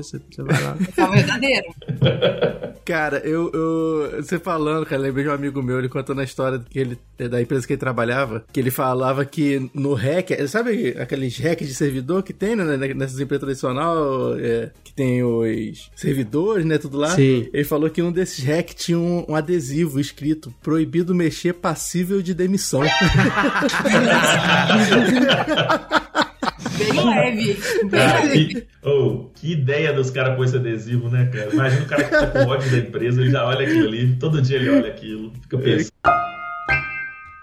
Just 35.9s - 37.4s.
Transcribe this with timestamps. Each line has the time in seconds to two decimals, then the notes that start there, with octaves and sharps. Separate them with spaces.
36.05 F5 D#6 F6
36.69 G6 C7 D7 E7